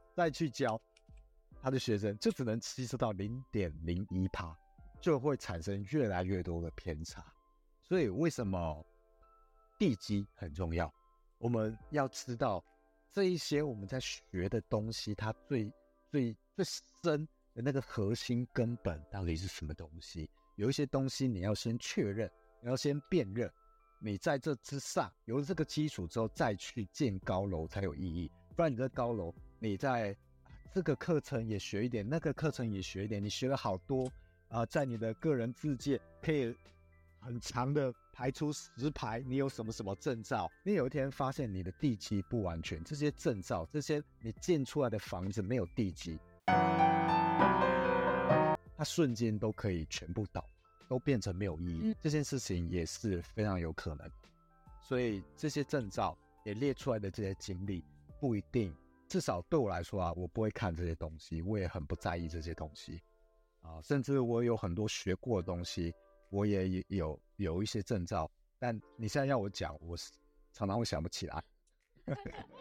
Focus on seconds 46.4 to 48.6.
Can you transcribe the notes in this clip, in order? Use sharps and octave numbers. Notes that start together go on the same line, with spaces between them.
F#2 E3 F#5
G5
A5
C2 C3 F#3 B5
C5
B4
C5
D#3 F#3 D#5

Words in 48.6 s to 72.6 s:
它瞬间都可以全部倒，都变成没有意义。这件事情也是非常有可能。所以这些证照也列出来的这些经历，不一定，至少对我来说啊，我不会看这些东西，我也很不在意这些东西啊，甚至我有很多学过的东西，我也有有一些证照，但你现在要我讲，我是。常常会想不起来，